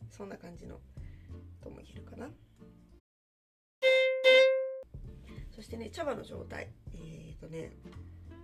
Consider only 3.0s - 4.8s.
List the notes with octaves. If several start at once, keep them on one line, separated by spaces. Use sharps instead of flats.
C5
C5